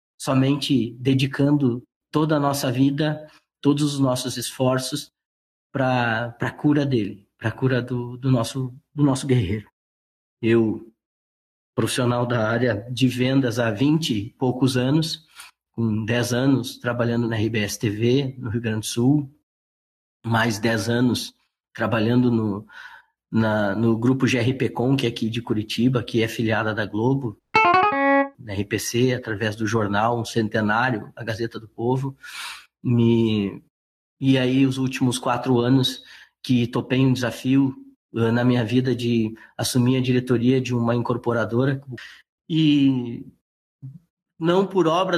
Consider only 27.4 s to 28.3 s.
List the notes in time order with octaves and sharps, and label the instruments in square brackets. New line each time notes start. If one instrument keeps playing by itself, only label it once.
[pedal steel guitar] A4
F4
F#4
G#4
C#4